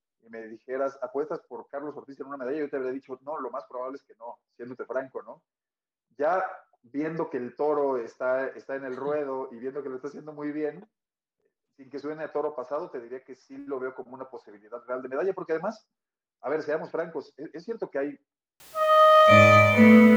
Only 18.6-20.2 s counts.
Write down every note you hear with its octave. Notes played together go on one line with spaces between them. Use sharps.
D#5
G#2 D5
A3 B3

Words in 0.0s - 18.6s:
y me dijeras, apuestas por Carlos Ortiz en una medalla, yo te habría dicho, no, lo más probable es que no, siéndote franco, ¿no? Ya viendo que el toro está, está en el ruedo y viendo que lo está haciendo muy bien, sin que suene a toro pasado, te diría que sí lo veo como una posibilidad real de medalla, porque además, a ver, seamos francos, es, es cierto que hay